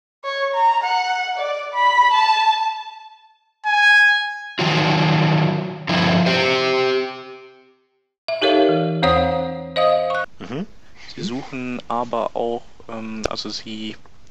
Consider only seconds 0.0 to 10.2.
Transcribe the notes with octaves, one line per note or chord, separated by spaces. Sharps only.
C#5
A#5
F#5
D5
B5
A5
G#5
D#3 F#3 F4
G2 D3 F3 E4
G4 C5
E5
D#4 G4 A4 A#4 C#5 F5
E3
E2 C4 C5 C#5 F#5 D#6
C5 D#5 F5 D#6
C#6 F#6